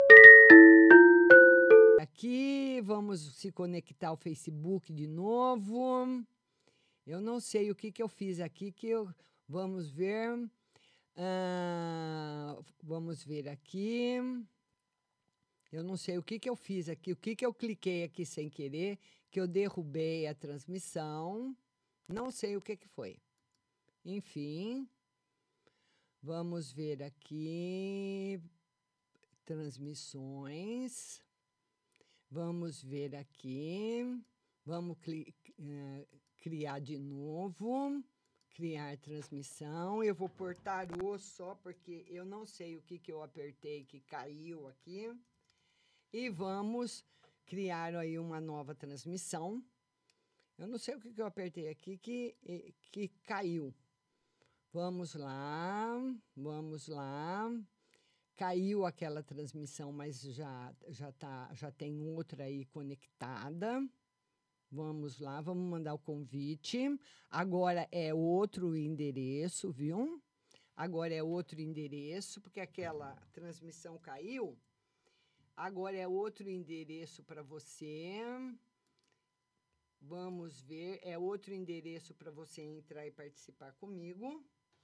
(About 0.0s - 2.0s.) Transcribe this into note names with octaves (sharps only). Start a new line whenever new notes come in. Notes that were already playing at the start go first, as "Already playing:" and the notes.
Already playing: C#5
A4 A#6
B6
A#6
E4 A6
F4 G6
C5 F#6
A4